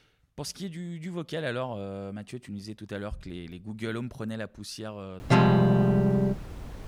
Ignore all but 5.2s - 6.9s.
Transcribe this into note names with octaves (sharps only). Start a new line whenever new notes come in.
C3 F3 G3 G#3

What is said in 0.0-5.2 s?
Pour ce qui est du, du vocal, alors, Mathieu, tu nous disais tout à l'heure que les, les Google Home prenaient la poussière